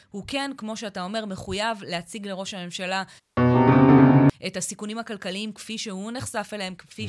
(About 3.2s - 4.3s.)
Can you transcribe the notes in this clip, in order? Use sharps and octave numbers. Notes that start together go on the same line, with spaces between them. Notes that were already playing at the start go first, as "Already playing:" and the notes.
B2
C3
C#3
C3
D3
C#3
C3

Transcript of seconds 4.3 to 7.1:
את הסיכונים הכלכליים כפי שהוא נחשף אליהם, כפי mm-hmm.